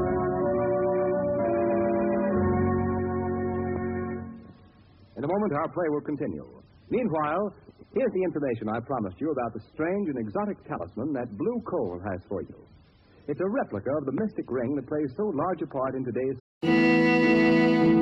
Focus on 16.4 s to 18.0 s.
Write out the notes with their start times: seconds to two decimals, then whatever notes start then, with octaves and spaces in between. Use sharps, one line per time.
16.63 E3 A3 B3 E4
17.22 E3 A3 E4
17.81 E3 A3 E4